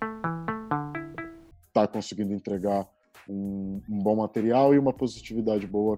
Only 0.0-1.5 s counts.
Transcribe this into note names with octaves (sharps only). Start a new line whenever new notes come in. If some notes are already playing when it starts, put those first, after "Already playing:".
A3
E3
A3
D3
E4
E4